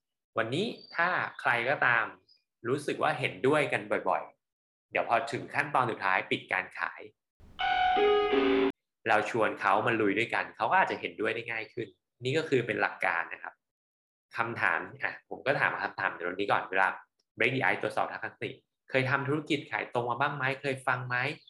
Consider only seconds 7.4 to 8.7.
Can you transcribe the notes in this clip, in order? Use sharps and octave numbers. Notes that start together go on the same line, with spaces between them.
F#5 G5
G#4
C#4 G4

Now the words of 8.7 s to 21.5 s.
เราชวนเขามาลุยด้วยกันเขาก็อาจจะเห็นด้วยได้ง่ายขึ้นนี่ก็คือเป็นหลักการนะครับคำถามอะผมก็ถามคำถามเดี๋ยวนี้ก่อนเวลา break the ice ตรวจสอบทัศนคติ เคยทำธุรกิจขายตรงมาบ้างไหมเคยฟังไหม